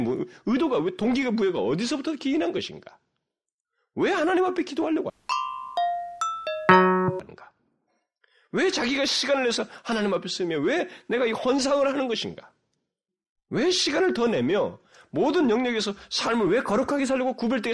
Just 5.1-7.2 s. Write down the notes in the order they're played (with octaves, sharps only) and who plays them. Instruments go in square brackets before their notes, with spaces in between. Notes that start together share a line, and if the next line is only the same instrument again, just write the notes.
[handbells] B5 C6 D6
F5
E6
D#5
[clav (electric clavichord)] F#3 [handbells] F#4 C#5 A#5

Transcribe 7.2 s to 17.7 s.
하는가? 왜 자기가 시간을 내서 하나님 앞에 쓰며 왜 내가 이 헌상을 하는 것인가? 왜 시간을 더 내며 모든 영역에서 삶을 왜 거룩하게 살려고 구별되게